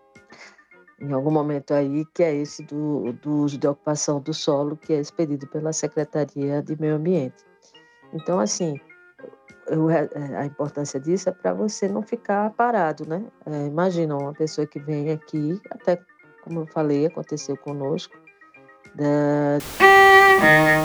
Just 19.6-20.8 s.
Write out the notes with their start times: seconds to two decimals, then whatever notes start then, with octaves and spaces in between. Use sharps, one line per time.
19.81 G4
20.42 D#3